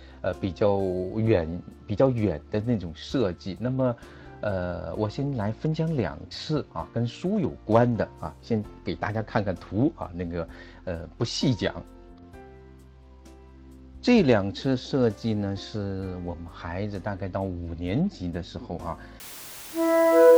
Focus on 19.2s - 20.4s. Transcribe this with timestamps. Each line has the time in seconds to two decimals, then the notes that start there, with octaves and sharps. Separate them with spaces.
19.74 E4
20.13 B4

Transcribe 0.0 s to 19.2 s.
呃，比较远比较远的那种设计。那么，呃，我先来分享两次啊，跟书有关的啊，先给大家看看图啊，那个呃不细讲。这两次设计呢，是我们孩子大概到五年级的时候啊